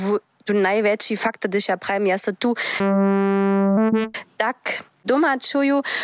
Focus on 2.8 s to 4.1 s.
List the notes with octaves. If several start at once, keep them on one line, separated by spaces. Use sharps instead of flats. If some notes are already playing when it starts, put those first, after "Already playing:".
Already playing: G3
A3
A3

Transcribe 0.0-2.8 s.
v, tu najväčší faktor, ja prajem, ja sa tu